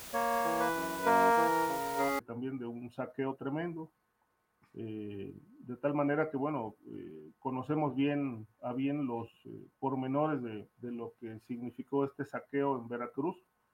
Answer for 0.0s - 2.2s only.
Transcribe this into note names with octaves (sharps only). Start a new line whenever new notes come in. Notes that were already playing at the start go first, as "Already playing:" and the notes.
A#3 C#5
E3
B4
F#2
A#3 A#4
E3
C#3
C#4 G#4